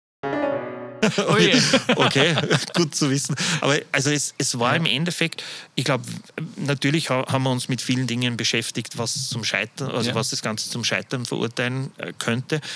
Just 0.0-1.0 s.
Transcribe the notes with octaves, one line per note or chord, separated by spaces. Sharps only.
C#3
D4
C#4
B2